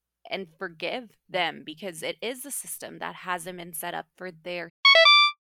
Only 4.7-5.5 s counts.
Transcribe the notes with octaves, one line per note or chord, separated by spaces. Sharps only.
C#6
E5
D6